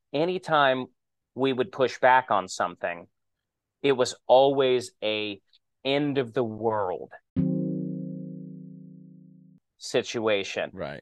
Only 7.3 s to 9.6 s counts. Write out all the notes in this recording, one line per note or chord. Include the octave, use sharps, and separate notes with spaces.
D#3 F#3 C4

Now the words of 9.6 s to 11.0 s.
situation. Right.